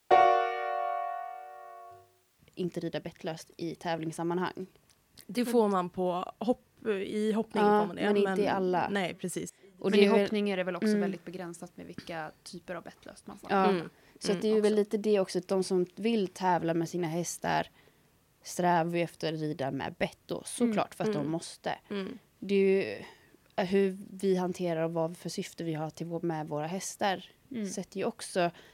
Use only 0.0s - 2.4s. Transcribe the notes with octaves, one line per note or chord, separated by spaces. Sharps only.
F#4 A#4 D5 F5 F#5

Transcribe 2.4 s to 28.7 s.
inte rida bettlöst i tävlingssammanhang. Det får man på hopp, i hoppning. Ja, får man det, men inte i alla. Nej, precis. Och Men det i är väl- hoppning är det väl också Mm. väldigt begränsat med vilka typer av bettlöst man får. Ja, Mm. så att det är ju väl lite det också, att de som vill tävla med sina hästar strävar ju efter att rida med bett då, såklart för att Mm. de måste. Mm. Det är ju hur vi hanterar och vad för syfte vi har till vår, med våra hästar Mm. sätter ju också